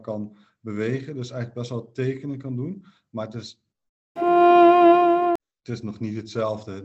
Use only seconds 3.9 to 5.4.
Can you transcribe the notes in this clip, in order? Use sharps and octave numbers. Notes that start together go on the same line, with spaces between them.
F4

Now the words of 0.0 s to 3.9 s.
kan bewegen. Dus eigenlijk best wel tekenen kan doen. Maar het is,